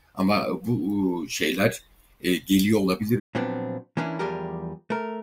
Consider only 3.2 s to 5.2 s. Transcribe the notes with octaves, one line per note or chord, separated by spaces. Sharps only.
A#2 F3 F#3 B3 C4 D4
E3 A#3 C#4 D4 E4
E2 F3 G3 G4 G#4 A#4
A3 A#4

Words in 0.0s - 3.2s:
ama bu şeyler e, geliyor olabilir.